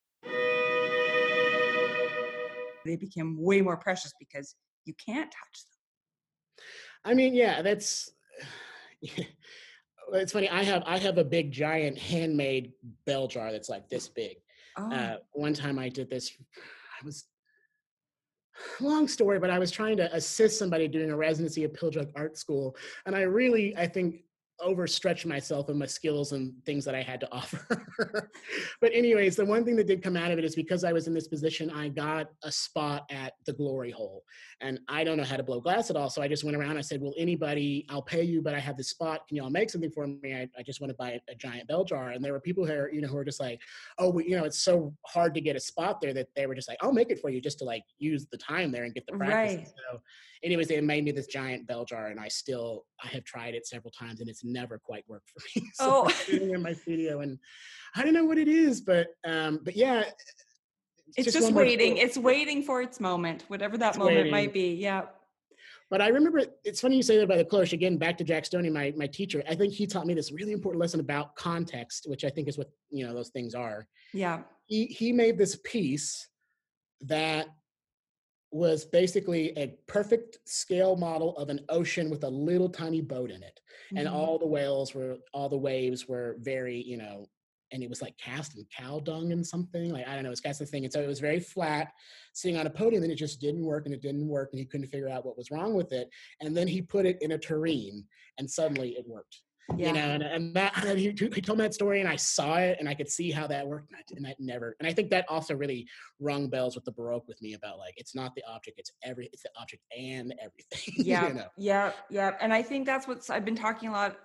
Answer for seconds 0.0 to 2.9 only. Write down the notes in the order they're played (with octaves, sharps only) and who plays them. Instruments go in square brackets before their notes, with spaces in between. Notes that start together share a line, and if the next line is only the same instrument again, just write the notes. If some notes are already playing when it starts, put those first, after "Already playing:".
[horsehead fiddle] B4 D#5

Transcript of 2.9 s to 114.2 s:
they became way more precious because you can't touch them. I mean, yeah, that's it's funny. I have I have a big giant handmade bell jar that's like this big. Oh, Uh, one time I did this. I was long story, but I was trying to assist somebody doing a residency at Pilchuck Art School, and I really, I think, overstretched myself and my skills and things that I had to offer. but anyways, the one thing that did come out of it is because I was in this position, I got a spot at the glory hole, and I don't know how to blow glass at all, so I just went around. I said, "Well, anybody, I'll pay you, but I have this spot. Can y'all make something for me? I, I just want to buy a, a giant bell jar." And there were people here, you know, who were just like, "Oh, we, you know, it's so hard to get a spot there that they were just like, I'll make it for you just to like use the time there and get the practice." Right. So, anyways, they made me this giant bell jar, and I still I have tried it several times, and it's never quite worked for me. so Oh. Sitting in my studio, and I don't know what it is, but um, but yeah, it's just, one more waiting. It's waiting for its moment, whatever that It's moment waiting. might be. Yeah. But I remember it's funny you say that about the cloche. Again, back to Jack Stoney, my my teacher. I think he taught me this really important lesson about context, which I think is what you know those things are. Yeah. He he made this piece that was basically a perfect scale model of an ocean with a little tiny boat in it, and Mhm. all the whales were all the waves were very you know. And it was like cast in cow dung and something like I don't know. It's cast the thing, and so it was very flat, sitting on a podium. And it just didn't work, and it didn't work, and he couldn't figure out what was wrong with it. And then he put it in a tureen, and suddenly it worked. Yeah. You know, and, and that he, he told me that story, and I saw it, and I could see how that worked, and, I, and that never. And I think that also really rung bells with the Baroque with me about like it's not the object, it's every, it's the object and everything. Yeah, you know? yeah, yeah. And I think that's what I've been talking a lot